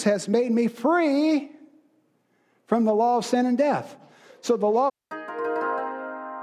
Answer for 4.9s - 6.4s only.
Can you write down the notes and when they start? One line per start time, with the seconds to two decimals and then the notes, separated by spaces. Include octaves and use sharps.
5.11 D#4 G#4
5.28 F4 A#4
5.38 F4
5.44 D#4 G#4
5.56 D#4
5.61 C4 F4
5.78 C4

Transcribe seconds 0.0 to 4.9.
has made me free from the law of sin and death. So the law